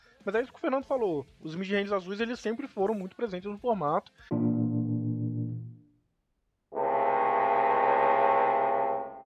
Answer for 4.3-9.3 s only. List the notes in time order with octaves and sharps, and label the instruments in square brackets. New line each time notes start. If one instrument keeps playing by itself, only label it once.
[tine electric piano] A#2 E3 D4 F4
[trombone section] C#2 A2 C3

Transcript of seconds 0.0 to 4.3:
Mas é isso que o Fernando falou. Os mid-ranges azuis eles sempre foram muito presentes no formato